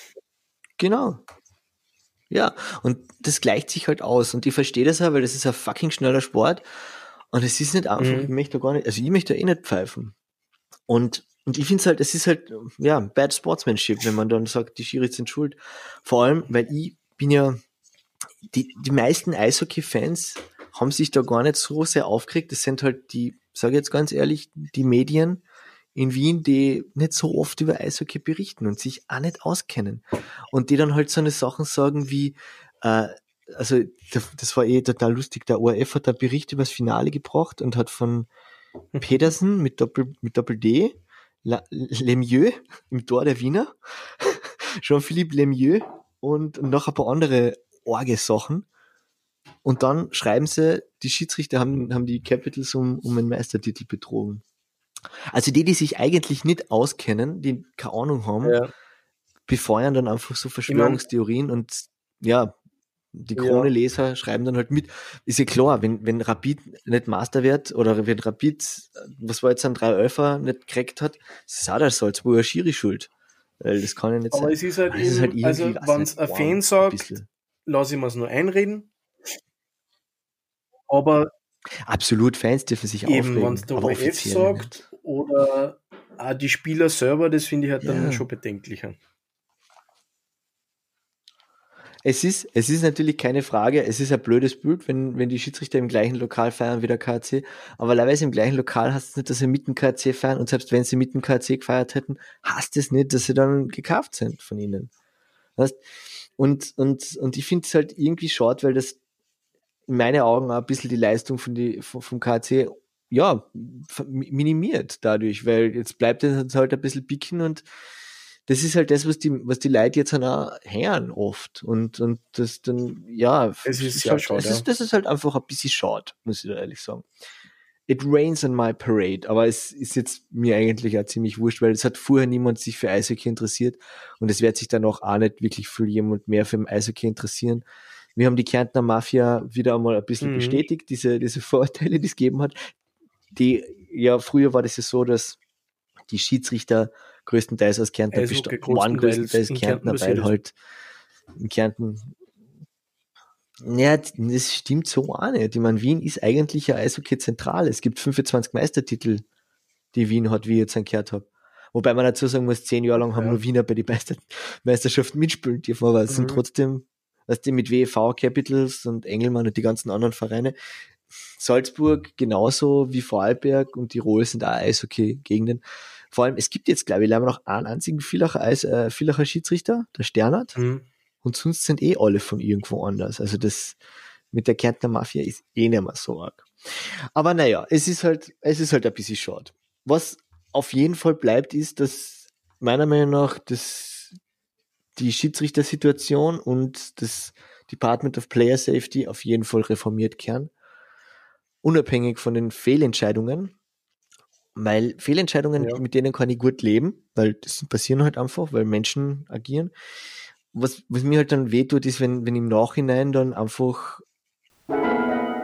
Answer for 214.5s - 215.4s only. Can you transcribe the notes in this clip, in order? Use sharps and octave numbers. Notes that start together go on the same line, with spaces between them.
C#4 E4 G#4 A4 E5 F#5
A#3 B3 F5 B5
D#5 F#5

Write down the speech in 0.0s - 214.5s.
Genau. Ja, und das gleicht sich halt aus. Und ich verstehe das weil das ist ein fucking schneller Sport. Und es ist nicht einfach, mhm. ich möchte gar nicht, also ich möchte eh nicht pfeifen. Und, und ich finde es halt, es ist halt, ja, bad sportsmanship, wenn man dann sagt, die Schiris sind schuld. Vor allem, weil ich bin ja, die, die meisten Eishockey-Fans haben sich da gar nicht so sehr aufgeregt. Das sind halt die, sage jetzt ganz ehrlich, die Medien, in Wien, die nicht so oft über Eishockey berichten und sich auch nicht auskennen. Und die dann halt so eine Sachen sagen wie, äh, also das war eh total lustig, der ORF hat einen Bericht über das Finale gebracht und hat von Pedersen mit Doppel, mit Doppel D, La, Lemieux im Tor der Wiener, Jean-Philippe Lemieux und noch ein paar andere Orge-Sachen. Und dann schreiben sie, die Schiedsrichter haben, haben die Capitals um, um einen Meistertitel betrogen. Also die, die sich eigentlich nicht auskennen, die keine Ahnung haben, ja. befeuern dann einfach so Verschwörungstheorien und ja, die Krone-Leser ja. schreiben dann halt mit. Ist ja klar, wenn, wenn Rapid nicht Master wird oder wenn Rapid, was war jetzt ein 3 Öfer nicht gekriegt hat, ist es auch der Salzburger Schiri schuld. Weil das kann ja nicht Aber sein. es ist halt, eben, ist halt also wenn es ein Fan sagt, lass ich mir's nur einreden. Aber Absolut, Fans dürfen sich eben, aufregen. Wenn es der ORF sagt oder auch die Spieler selber, das finde ich halt dann ja. schon bedenklicher. es ist, es ist natürlich keine Frage, es ist ein blödes Bild, wenn, wenn die Schiedsrichter im gleichen Lokal feiern wie der KC, aber leider im gleichen Lokal hast du nicht, dass sie mit dem KC feiern und selbst wenn sie mit dem KC gefeiert hätten, hast es nicht, dass sie dann gekauft sind von ihnen. Weißt? Und, und, und ich finde es halt irgendwie schade, weil das in meinen Augen auch ein bisschen die Leistung von die, vom, vom KC ja, minimiert dadurch, weil jetzt bleibt es halt ein bisschen picken und das ist halt das, was die, was die Leute jetzt auch hören oft. Und, und das dann, ja, es ist, ja halt, schade, es ist, das ist halt einfach ein bisschen schade, muss ich da ehrlich sagen. It rains on my parade, aber es ist jetzt mir eigentlich auch ziemlich wurscht, weil es hat vorher niemand sich für Eishockey interessiert und es wird sich dann auch, auch nicht wirklich für jemand mehr für Eishockey interessieren. Wir haben die Kärntner Mafia wieder einmal ein bisschen mhm. bestätigt, diese, diese Vorteile, die es gegeben hat. Die, ja, früher war das ja so, dass die Schiedsrichter größtenteils aus Kärntner also bestanden, waren größtenteils Kärntner, weil halt in Kärnten ja, das stimmt so auch nicht. Ich meine, Wien ist eigentlich ja Eishockey zentral. Es gibt 25 Meistertitel, die Wien hat, wie ich jetzt gehört habe. Wobei man dazu sagen muss, zehn Jahre lang haben ja. nur Wiener bei den Meister Meisterschaften mitspielen dürfen, aber es mhm. sind trotzdem, weißt du, mit WEV Capitals und Engelmann und die ganzen anderen Vereine. Salzburg genauso wie Vorarlberg und Tirol sind auch Eishockey-Gegenden. Vor allem, es gibt jetzt, glaube ich, leider noch einen einzigen Villacher, Eis, äh, Villacher Schiedsrichter, der Sternert. Mhm. Und sonst sind eh alle von irgendwo anders. Also das mit der Kärntner Mafia ist eh nicht mehr so arg. Aber naja, es ist halt, es ist halt ein bisschen short. Was auf jeden Fall bleibt, ist, dass meiner Meinung nach das, die Schiedsrichtersituation und das Department of Player Safety auf jeden Fall reformiert kehren. Unabhängig von den Fehlentscheidungen, weil Fehlentscheidungen, ja. mit denen kann ich gut leben, weil das passieren halt einfach, weil Menschen agieren. Was, was mir halt dann wehtut, ist, wenn, wenn im Nachhinein dann einfach